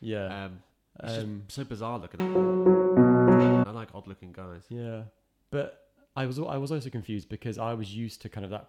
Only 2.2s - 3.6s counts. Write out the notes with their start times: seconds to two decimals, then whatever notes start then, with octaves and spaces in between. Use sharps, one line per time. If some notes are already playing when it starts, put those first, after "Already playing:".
Already playing: F#3
2.35 F#3
2.66 F#3
2.97 B2
3.28 F#3